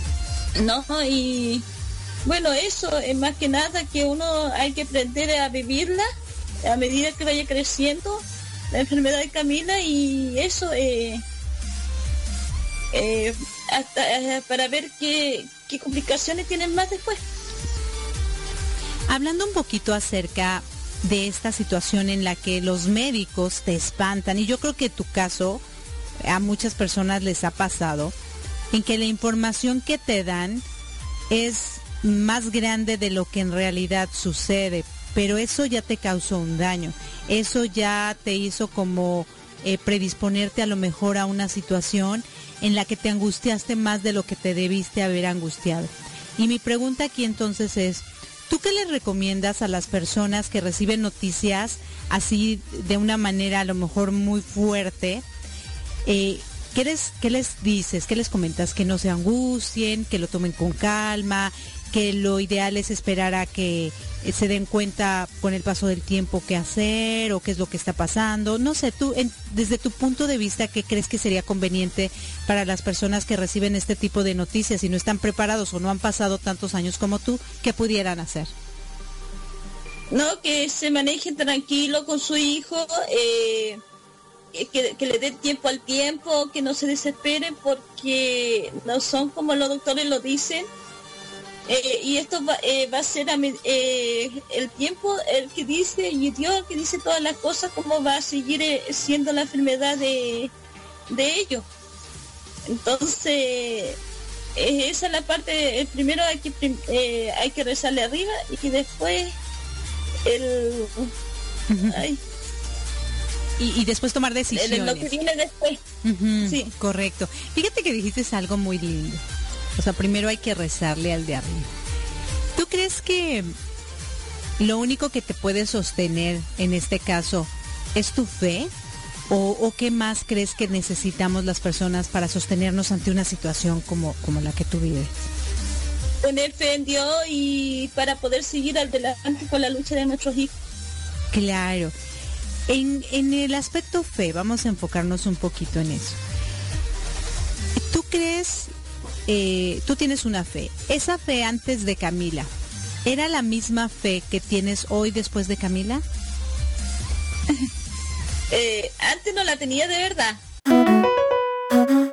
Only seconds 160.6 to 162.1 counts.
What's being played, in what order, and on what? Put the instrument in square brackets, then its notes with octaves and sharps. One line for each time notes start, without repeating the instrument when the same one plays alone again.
[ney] C#4
[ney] B3 [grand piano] E4
[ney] A3 [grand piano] F#4
[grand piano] B4
C#5
B4
[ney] B3 [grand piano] C#5
[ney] C#4